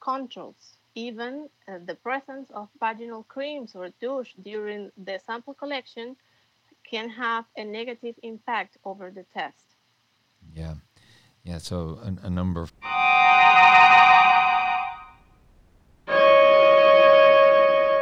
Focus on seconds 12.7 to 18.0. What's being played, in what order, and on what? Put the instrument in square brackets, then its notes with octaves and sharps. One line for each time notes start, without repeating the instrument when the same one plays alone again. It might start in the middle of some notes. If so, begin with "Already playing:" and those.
[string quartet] F#5 G5 A#5 C6 D6 D#6
[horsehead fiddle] C#5 D#5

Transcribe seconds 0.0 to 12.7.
controls. Even uh, the presence of vaginal creams or douche during the sample collection can have a negative impact over the test. Yeah. Yeah, so a, a number of